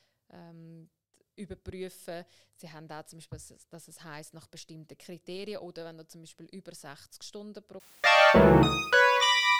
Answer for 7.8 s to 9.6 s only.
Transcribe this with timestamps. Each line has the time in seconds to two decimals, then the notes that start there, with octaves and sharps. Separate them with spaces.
8.04 D5 D#5 F5 G5 A5 C#6
8.34 C#2 D#3 E3 F#3 A3
8.63 D#6
8.93 B4 C#5
9.20 B5 D6 A#6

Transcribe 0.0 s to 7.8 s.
ähm, überprüfen. Sie haben auch zum Beispiel, dass es heißt nach bestimmten Kriterien oder wenn du zum Beispiel über 60 Stunden pro